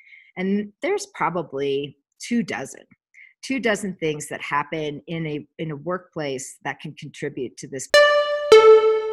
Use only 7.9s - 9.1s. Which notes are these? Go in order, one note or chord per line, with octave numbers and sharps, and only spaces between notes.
D5
A4